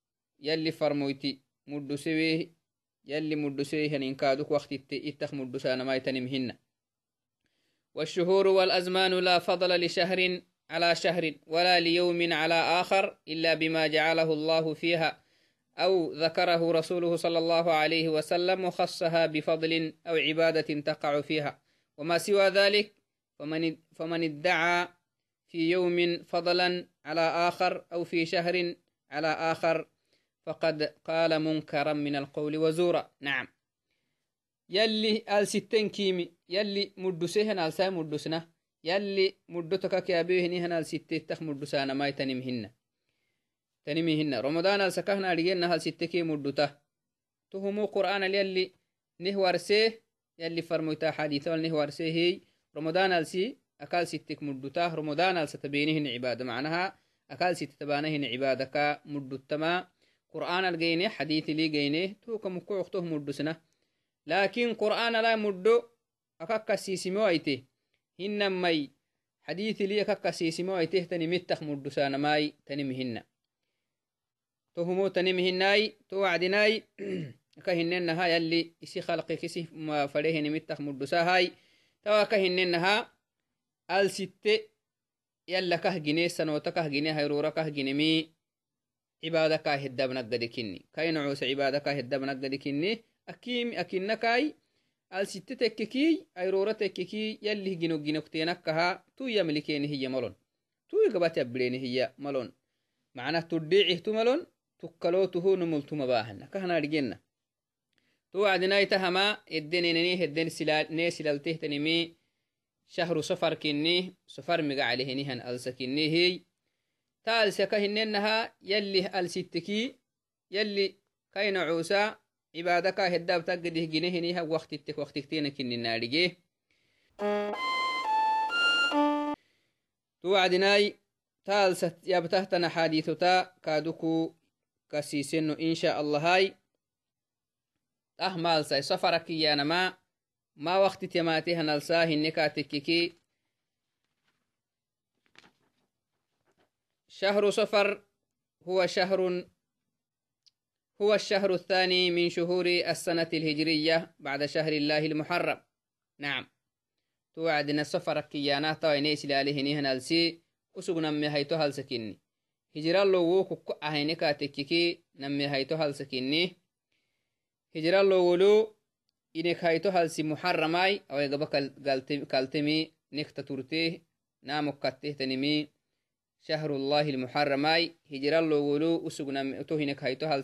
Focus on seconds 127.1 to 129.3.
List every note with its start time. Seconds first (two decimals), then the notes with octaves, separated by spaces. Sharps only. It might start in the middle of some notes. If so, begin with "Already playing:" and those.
127.21 G#3
127.56 C6
128.07 A5
128.52 F6
128.95 D4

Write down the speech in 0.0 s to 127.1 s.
yalli farmoyti يلي مدسيه إنكادك وقت إتخ مدسانا ما يتنمهن والشهور والأزمان لا فضل لشهر على شهر ولا ليوم على آخر إلا بما جعله الله فيها أو ذكره رسوله صلى الله عليه وسلم وخصها بفضل أو عبادة تقع فيها وما سوى ذلك فمن, فمن ادعى في يوم فضلا على آخر أو في شهر على آخر فقد قال منكرا من القول وزورا. نعم. يلي آل ستين كيمي يلي مدسيهن آل ساي مدسنا يلي مدتك كيابيهن آل ستين تخ مدسانا ما يتنمهن ramadan alsakahna adhigenna hal sitteki mudduta tuhumu qur'an al yalli nih warsee yalli farmoyta xadiثawal nih warsee hey alsi akal sittik mudduta ramadan alsa tabenihin cibada macnaha akal sitti tabanahin cibadaka muddutama qur'an al geyne xadiثi li geyne tuka mukucuktoh muddusna lakin qur'an ala muddo akakkasiisimo aite hinnammai xadiثi li akakkasiisimo aitehtani mittak muddusanamai tanimihinna tohumo tanimihinai to wacdinai ka hinenaha yalli isi khalqi kisi fadehini mittak muddusahay tawa ka hinenaha al sitte yalla kah gine sanota kah gine hayrora kah ginemi عبادة كاه الدبنك قدكني كاي نعوس عبادة كاه الدبنك قدكني أكيم أكينا كاي al sitte tekkeki ayrora tekkeki yalli ginok ginoktenakkaha tu yamlikeni hiya malon tu gabati abireni hiya malon macnah tuddiicihtu malon tukkalotuhu numultuma bahana kahanaadhigenna tu wacdinaitahama eddeneneni hedden nee silaltehtanimi shahru sofar kinni sofar miga calehenihan alsa kinnihiy ta alsaka hinenaha yalli alsitteki yalli kaina cuusa cibaadaka heddaabtaggedih ginehiniha waktittek waktiktenakininaadhige